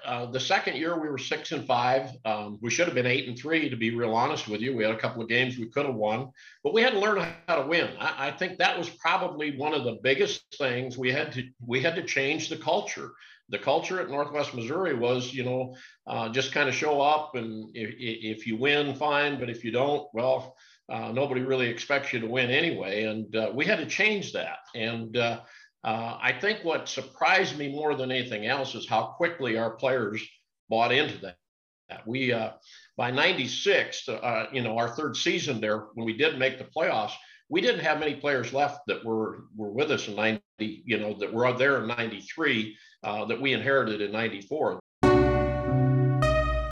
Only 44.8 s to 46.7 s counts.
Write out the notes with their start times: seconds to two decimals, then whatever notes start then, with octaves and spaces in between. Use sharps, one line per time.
45.03 C2 A#2 D4 F#4
45.68 C3 C4
46.22 A#1 D#5